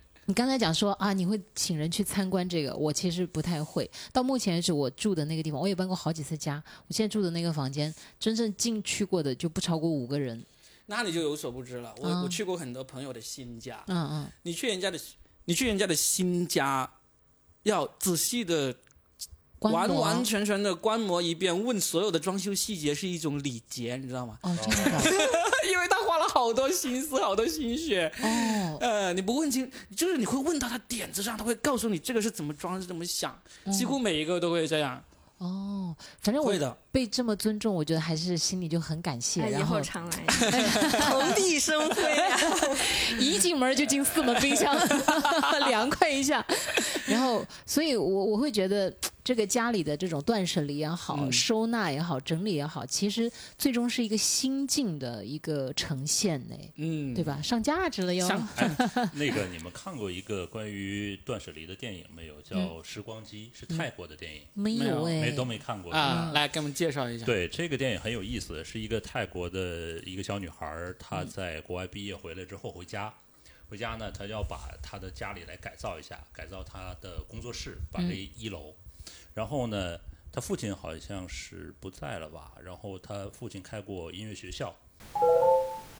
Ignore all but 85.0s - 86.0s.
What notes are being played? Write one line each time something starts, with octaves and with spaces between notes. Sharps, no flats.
G#5
B4
E5
C5
A5